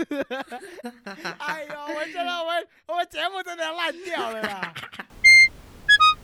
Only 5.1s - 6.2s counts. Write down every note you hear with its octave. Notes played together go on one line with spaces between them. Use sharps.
C7
G#6
D#6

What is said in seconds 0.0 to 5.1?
哎呦，我觉得我们我们节目真的要烂掉了啦。